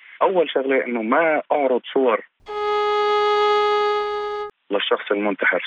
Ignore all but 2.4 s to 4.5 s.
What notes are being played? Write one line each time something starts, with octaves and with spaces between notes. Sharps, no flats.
G#4